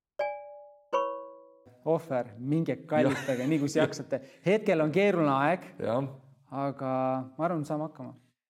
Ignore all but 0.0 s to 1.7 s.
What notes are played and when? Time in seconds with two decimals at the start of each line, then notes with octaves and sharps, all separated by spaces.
0.19 D5 G#5
0.93 E4 B4 C#5 B5 C#6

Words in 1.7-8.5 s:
ohver, minge kallistage nii kui jaksate. hetkel on keeruline aeg. aga ma arvan, saame hakkama.